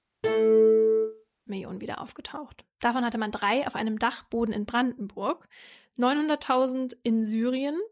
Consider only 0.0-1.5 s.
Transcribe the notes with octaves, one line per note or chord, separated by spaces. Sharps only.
A3 E4 A4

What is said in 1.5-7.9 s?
Millionen wieder aufgetaucht. Davon hatte man drei auf einem Dachboden in Brandenburg, 900.000 in Syrien